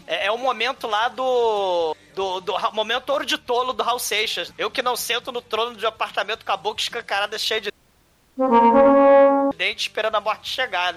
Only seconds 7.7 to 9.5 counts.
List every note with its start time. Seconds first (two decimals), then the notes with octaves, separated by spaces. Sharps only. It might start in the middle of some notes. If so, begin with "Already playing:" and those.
8.37 C4
8.49 A#3
8.60 A#3
8.71 C#4
8.83 C#4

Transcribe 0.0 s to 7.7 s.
É, é o momento lá do. Do, do momento ouro de tolo do Raul Seixas. Eu que não sento no trono de um apartamento com a boca escancarada, cheia de